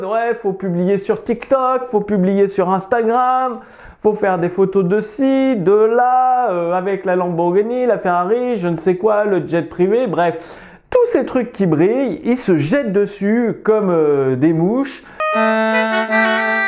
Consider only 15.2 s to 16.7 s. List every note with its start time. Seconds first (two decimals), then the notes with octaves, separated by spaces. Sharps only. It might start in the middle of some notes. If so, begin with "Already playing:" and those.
Already playing: D#5
15.34 A3
15.73 B4
15.92 F#4
16.11 A3 G4
16.24 F#4
16.37 G4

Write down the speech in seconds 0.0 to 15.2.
Ouais, faut publier sur TikTok, faut publier sur Instagram, faut faire des photos de ci, de là, euh, avec la Lamborghini, la Ferrari, je ne sais quoi, le jet privé, bref. Tous ces trucs qui brillent, ils se jettent dessus comme euh, des mouches